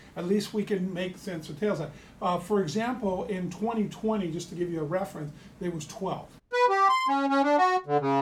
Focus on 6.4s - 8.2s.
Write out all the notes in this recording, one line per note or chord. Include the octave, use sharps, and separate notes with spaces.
B4
G4
C6
C#4
C#4
D4
F#4
D3
C#3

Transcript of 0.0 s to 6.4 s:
At least we can make sense of tails. Uh, for example, in 2020, just to give you a reference, there was 12.